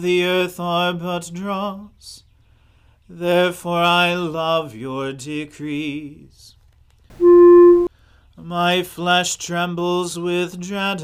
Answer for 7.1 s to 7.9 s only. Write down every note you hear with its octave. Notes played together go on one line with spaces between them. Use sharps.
F4